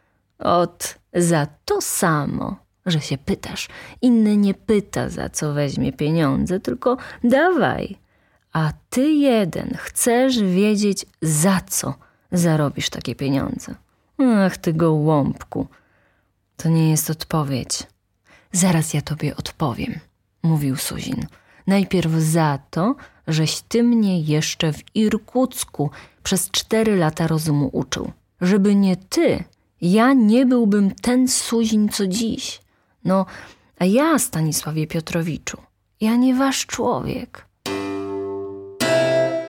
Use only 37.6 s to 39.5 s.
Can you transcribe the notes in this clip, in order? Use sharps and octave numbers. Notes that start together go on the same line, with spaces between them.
G2
F2 C3 E4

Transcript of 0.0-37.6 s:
Ot, za to samo, że się pytasz. Inny nie pyta, za co weźmie pieniądze, tylko dawaj. A ty jeden chcesz wiedzieć, za co zarobisz takie pieniądze. Ach, ty gołąbku. To nie jest odpowiedź. Zaraz ja tobie odpowiem, mówił Suzin. Najpierw za to, żeś ty mnie jeszcze w Irkucku przez cztery lata rozumu uczył. Żeby nie ty, ja nie byłbym ten Suzin, co dziś. No, a ja, Stanisławie Piotrowiczu, ja nie wasz człowiek.